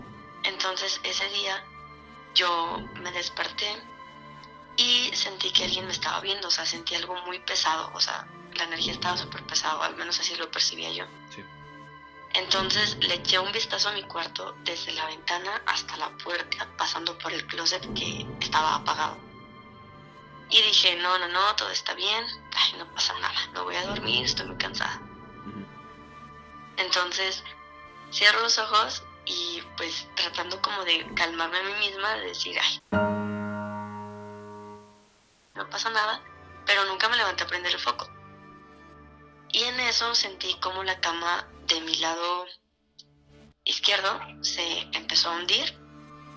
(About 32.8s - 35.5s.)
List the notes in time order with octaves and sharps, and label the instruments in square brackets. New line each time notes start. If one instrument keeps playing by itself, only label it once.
[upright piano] G#2 D#5 A#5 F6